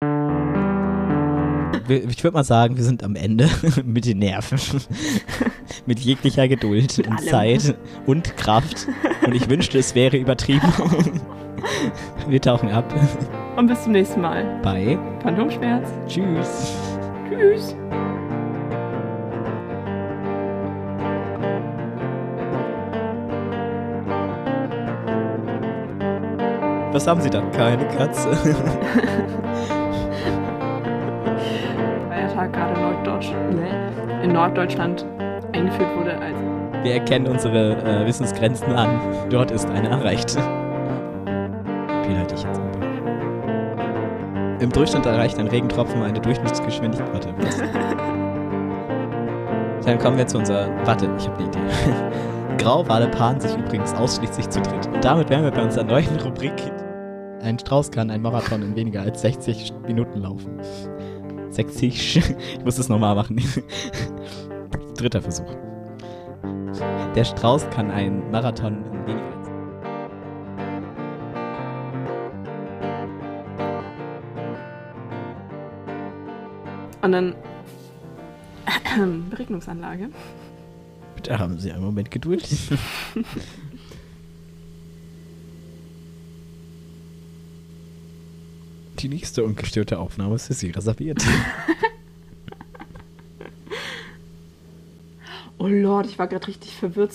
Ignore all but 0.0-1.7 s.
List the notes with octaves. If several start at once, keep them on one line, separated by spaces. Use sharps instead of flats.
D3
E2
G3
E2
D3
E2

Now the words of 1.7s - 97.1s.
Ich würde mal sagen, wir sind am Ende mit den Nerven. mit jeglicher Geduld Mit und allem. Zeit und Kraft. Und ich wünschte, es wäre übertrieben. wir tauchen ab Und bis zum nächsten Mal. bei Phantomschmerz. Tschüss. Tschüss. Was haben Sie da? Keine Katze. Feiertag gerade in Norddeutschland, in Norddeutschland eingeführt wurde als Wir erkennen unsere äh, Wissensgrenzen an. Dort ist eine erreicht. Wie halte ich jetzt im Bauch? Im Durchschnitt erreicht ein Regentropfen eine Durchschnittsgeschwindigkeit. Warte, was? Dann kommen wir zu unserer. Warte, ich habe eine Idee. Grauwale paaren sich übrigens ausschließlich zu dritt. Und damit wären wir bei unserer neuen Rubrik. Ein Strauß kann ein Marathon in weniger als 60 Minuten laufen. 60. Ich muss das nochmal machen. Dritter Versuch. Der Strauß kann einen Marathon in weniger als. und dann Beregnungsanlage. Bitte haben Sie einen Moment Geduld. Die nächste ungestörte Aufnahme ist für Sie reserviert. Oh Lord, ich war gerade richtig verwirrt.